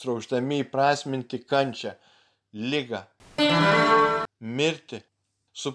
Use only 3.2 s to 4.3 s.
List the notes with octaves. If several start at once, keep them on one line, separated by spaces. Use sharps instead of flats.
D4
E3
G3
A3